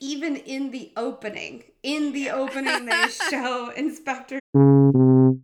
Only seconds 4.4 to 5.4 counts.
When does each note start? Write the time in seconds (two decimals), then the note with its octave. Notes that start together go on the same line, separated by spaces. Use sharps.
4.55 C#3
4.94 C3